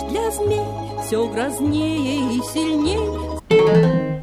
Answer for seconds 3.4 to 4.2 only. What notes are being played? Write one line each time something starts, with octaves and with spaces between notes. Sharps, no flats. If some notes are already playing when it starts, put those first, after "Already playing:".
D#3 A4
F#3
G#3
E3 A3
C4
D#3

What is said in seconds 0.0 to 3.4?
для змей все грознее и сильней,